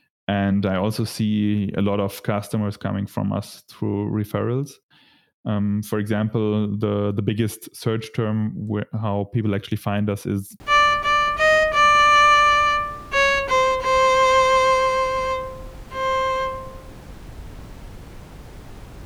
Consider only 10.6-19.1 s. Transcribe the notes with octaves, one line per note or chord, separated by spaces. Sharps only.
D5
D5
D#5
D5
C#5
C5
C5
C5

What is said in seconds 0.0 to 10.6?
and I also see a lot of customers coming from us through referrals. Um, for example, the the biggest search term where, how people actually find us is